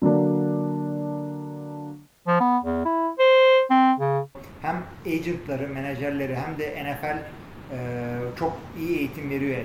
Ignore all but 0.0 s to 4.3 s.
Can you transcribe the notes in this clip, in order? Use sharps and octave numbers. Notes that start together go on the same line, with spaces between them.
D3 F#3 A#3 D4
F3
B3
E2
E4
C5
C4
C#3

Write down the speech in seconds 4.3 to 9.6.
hem agentları, menajerleri hem de NFL e, çok iyi eğitim veriyor.